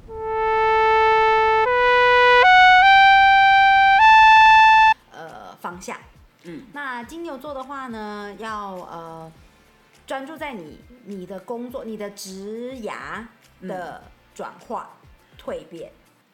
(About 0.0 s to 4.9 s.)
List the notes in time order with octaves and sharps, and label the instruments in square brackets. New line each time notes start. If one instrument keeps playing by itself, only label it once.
[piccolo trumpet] A4
B4
F#5
G5
A5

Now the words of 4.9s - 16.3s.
呃方向。嗯，那金牛座的话呢，要呃专注在你你的工作、你的职涯的转化、蜕变。